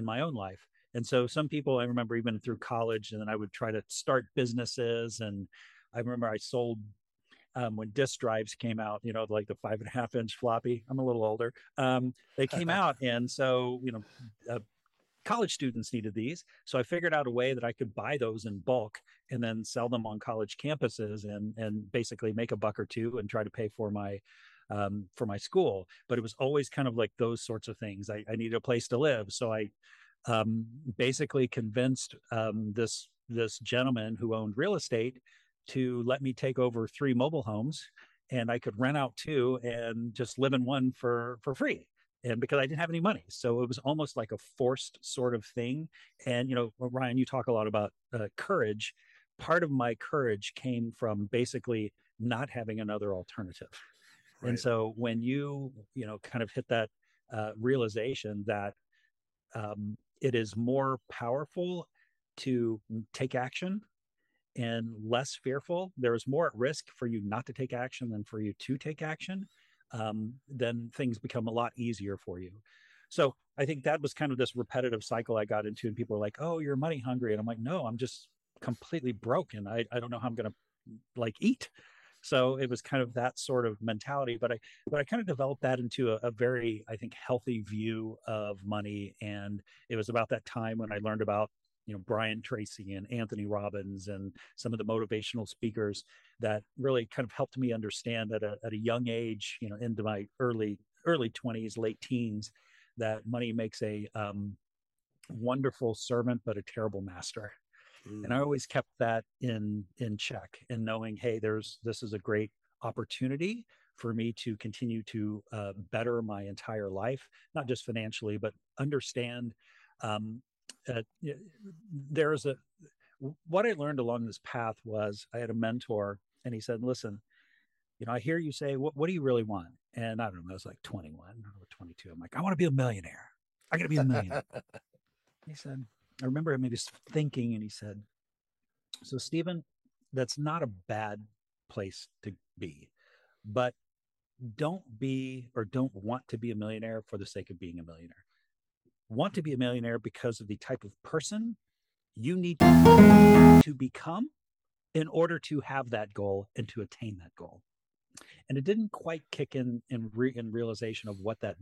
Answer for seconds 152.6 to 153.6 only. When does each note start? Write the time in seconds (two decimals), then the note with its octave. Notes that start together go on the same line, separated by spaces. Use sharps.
152.61 E2 F4
152.85 A#4
152.98 G#3
153.10 G#4
153.34 E2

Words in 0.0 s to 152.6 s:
my own life and so some people I remember even through college, and then I would try to start businesses. And I remember I sold um, when disk drives came out, you know, like the five and a half inch floppy. I'm a little older. Um, they came out, and so you know, uh, college students needed these. So I figured out a way that I could buy those in bulk and then sell them on college campuses and and basically make a buck or two and try to pay for my um, for my school. But it was always kind of like those sorts of things. I, I needed a place to live, so I um, basically convinced um, this this gentleman who owned real estate to let me take over three mobile homes and I could rent out two and just live in one for for free. And because I didn't have any money, so it was almost like a forced sort of thing. And you know, Ryan, you talk a lot about uh, courage. Part of my courage came from basically not having another alternative. Right. And so when you you know kind of hit that uh, realization that um, it is more powerful to take action and less fearful. There is more at risk for you not to take action than for you to take action. Um, then things become a lot easier for you. So I think that was kind of this repetitive cycle I got into, and people are like, "Oh, you're money hungry," and I'm like, "No, I'm just completely broken. I I don't know how I'm going to like eat." So it was kind of that sort of mentality, but I but I kind of developed that into a, a very I think healthy view of money, and it was about that time when I learned about you know Brian Tracy and Anthony Robbins and some of the motivational speakers that really kind of helped me understand at a at a young age, you know, into my early early 20s, late teens, that money makes a um, wonderful servant but a terrible master. Mm. And I always kept that in in check and knowing, hey, there's this is a great opportunity for me to continue to uh, better my entire life, not just financially, but understand um, uh, there's a what I learned along this path was I had a mentor and he said, listen, you know, I hear you say, what, what do you really want? And I don't know, I was like 21 or 22. I'm like, I want to be a millionaire. I got to be a millionaire. he said, I remember him just thinking and he said, so Steven, that's not a bad place to be, but don't be or don't want to be a millionaire for the sake of being a millionaire want to be a millionaire because of the type of person you need